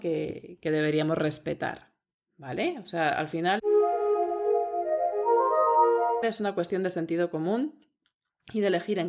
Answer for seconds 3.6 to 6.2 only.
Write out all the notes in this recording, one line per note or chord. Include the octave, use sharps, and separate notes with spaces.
F4 G#4 G#5
F5
A#4
G#4 G#5
F4 F5
F5
G#4 G#5
A#4
F5
F4 F5
D#5
C5 F5
G#4 G#5
F4 A#4 A#5
C5 C6
C5 D#5 D#6
A#4 A#5
F4 A#4 A#5
F5
A#4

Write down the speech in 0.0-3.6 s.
que, que deberíamos respetar. ¿Vale? O sea, al final